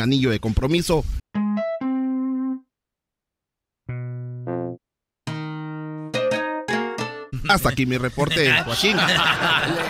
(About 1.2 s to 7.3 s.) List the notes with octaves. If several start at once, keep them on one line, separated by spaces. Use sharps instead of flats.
G#3
E5
C4
B2
F2
D#3
D4 C5 D#5
D#4 C#5 D#5
A#3 F#4 G#4
D4 A4